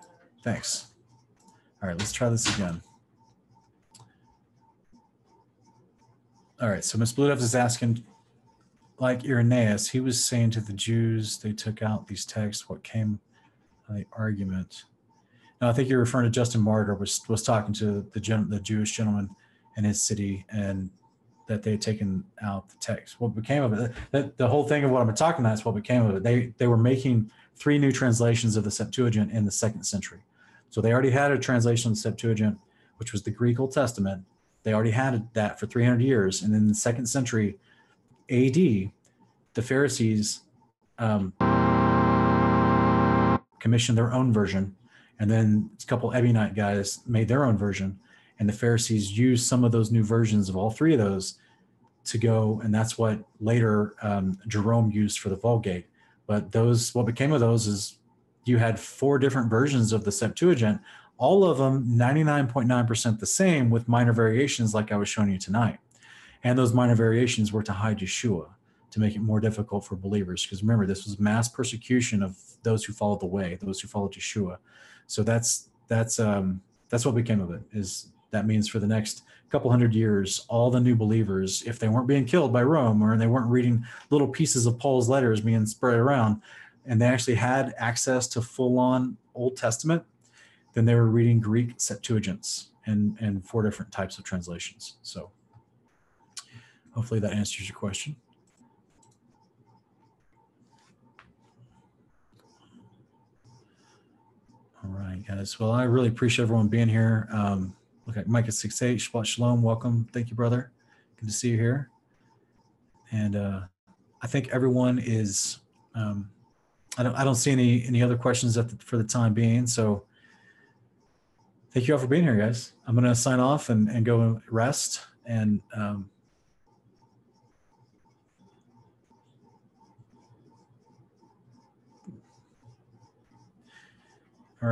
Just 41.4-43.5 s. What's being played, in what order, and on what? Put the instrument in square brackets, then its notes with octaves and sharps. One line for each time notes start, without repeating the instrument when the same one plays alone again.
[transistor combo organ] E2 A#2 G3 C4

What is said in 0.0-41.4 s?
of it. Thanks. All right, let's try this again. All right, so Miss Blue Doves is asking, like Irenaeus, he was saying to the Jews, they took out these texts. What came the argument? Now, I think you're referring to Justin Martyr was was talking to the gen, the Jewish gentleman in his city, and that they had taken out the text. What became of it? That the whole thing of what I'm talking about is what became of it. They they were making three new translations of the Septuagint in the second century. So they already had a translation of the Septuagint, which was the Greek Old Testament. They already had that for 300 years, and in the second century AD, the Pharisees um,